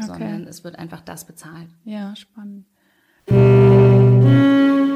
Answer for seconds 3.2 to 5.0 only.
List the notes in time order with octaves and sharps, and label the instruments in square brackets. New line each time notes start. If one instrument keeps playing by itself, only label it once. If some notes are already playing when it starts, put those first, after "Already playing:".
[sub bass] B2 [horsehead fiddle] G3
[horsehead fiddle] C#4